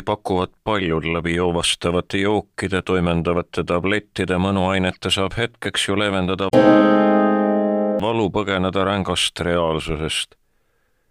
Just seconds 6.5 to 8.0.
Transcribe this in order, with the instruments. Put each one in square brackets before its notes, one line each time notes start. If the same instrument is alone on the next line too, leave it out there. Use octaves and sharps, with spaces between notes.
[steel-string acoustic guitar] G#3 A3 C4 D#4